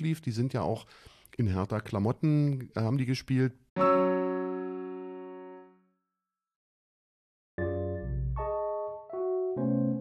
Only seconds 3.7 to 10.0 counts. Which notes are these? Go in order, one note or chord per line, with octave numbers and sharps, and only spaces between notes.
F#3 C#4 C#6 E6
F#2 F#3 F4 G#4 D5 A6
A#1 C3
G#4 D#5 A5 C#6
F#4 E5
C3 A3 B3 C#4 C5